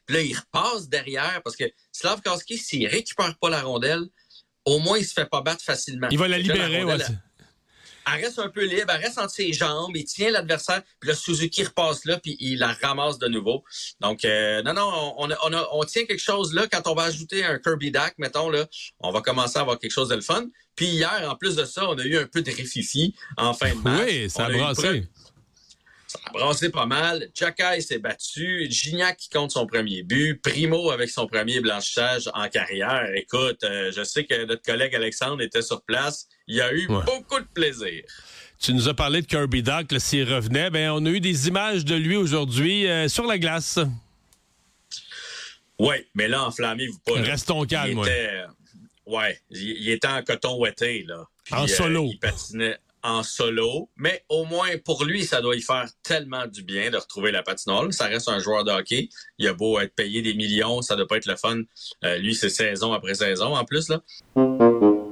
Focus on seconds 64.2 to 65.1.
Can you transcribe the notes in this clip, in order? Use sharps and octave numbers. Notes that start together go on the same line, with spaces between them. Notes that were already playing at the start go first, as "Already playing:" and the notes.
C3
A#2
G#2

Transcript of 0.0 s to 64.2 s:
Puis là, il repasse derrière parce que Slavkowski, s'il récupère pas la rondelle, au moins, il se fait pas battre facilement. Il va la libérer, ouais. Elle reste un peu libre, elle reste entre ses jambes, il tient l'adversaire, puis le Suzuki repasse là, puis il la ramasse de nouveau. Donc, euh, non, non, on, on, on tient quelque chose là. Quand on va ajouter un Kirby Dack, mettons, là, on va commencer à avoir quelque chose de le fun. Puis hier, en plus de ça, on a eu un peu de réfifi en fin de match. Oui, ça a, brassé. Brassé pas mal. Chakai s'est battu. Gignac qui compte son premier but. Primo avec son premier blanchissage en carrière. Écoute, euh, je sais que notre collègue Alexandre était sur place. Il y a eu beaucoup de plaisir. Tu nous as parlé de Kirby Doc, s'il revenait. Ben, on a eu des images de lui aujourd'hui euh, sur la glace. Oui, mais là, enflammez-vous pas. Restons calmes, ouais. Ouais, il, était en coton ouetté, là. en solo. il patinait en solo, mais au moins pour lui, ça doit y faire tellement du bien de retrouver la patinoire. Ça reste un joueur de hockey. Il a beau être payé des millions, ça doit pas être le fun. Euh, lui, c'est saison après saison en plus là,